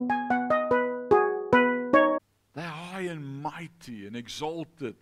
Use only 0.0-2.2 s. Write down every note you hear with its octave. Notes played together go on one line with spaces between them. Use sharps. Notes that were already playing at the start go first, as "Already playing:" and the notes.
Already playing: B3
G#5
B3 F#5
D#5
B3 B4
F#4 G#4
B3 B4
D#4 C#5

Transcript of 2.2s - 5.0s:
They're high and mighty and exalted.